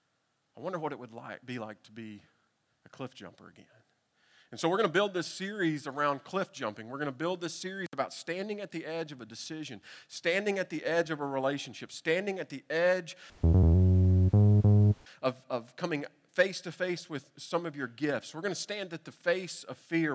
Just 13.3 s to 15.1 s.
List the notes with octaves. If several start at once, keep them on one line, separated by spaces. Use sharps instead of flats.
E2
F#2
E2
F#2
G#2
G#2